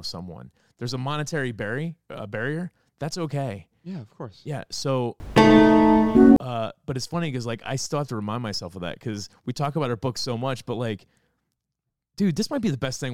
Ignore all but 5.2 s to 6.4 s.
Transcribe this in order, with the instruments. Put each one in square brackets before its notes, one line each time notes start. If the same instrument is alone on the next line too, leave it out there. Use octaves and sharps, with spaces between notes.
[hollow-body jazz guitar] A3 [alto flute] D#4
[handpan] A#3 C#4 [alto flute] F#4